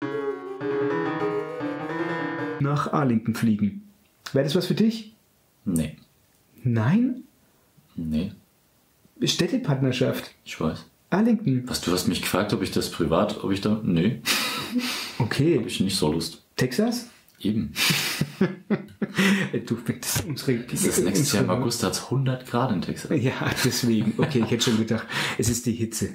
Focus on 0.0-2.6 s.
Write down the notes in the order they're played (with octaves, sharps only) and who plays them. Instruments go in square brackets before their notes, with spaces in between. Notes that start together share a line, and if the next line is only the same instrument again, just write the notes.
[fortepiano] C#3
[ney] A4
G#4
F#4
G4
[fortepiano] D3 [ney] G#4
[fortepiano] C#3
D3
E3
D#3
[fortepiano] D#3 [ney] G#4
[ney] G#4
A#4
B4
[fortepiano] D3
[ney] C5
[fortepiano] D#3 [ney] A#4
[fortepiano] E3
F3
E3
D3
[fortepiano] D3 [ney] A#4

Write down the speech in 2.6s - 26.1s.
nach Arlington fliegen. Wäre das was für dich? Nee. Nein? Nee, Städtepartnerschaft. ich weiß. Arlington. Was, du hast mich gefragt, ob ich das privat, ob ich da. Nee, Okay. habe ich nicht so Lust. Texas? Eben. Du findest unsere. Das ist nächstes Jahr im August, da hat's 100 Grad in Texas. Ja, deswegen. Okay, ich hätte schon gedacht, es ist die Hitze.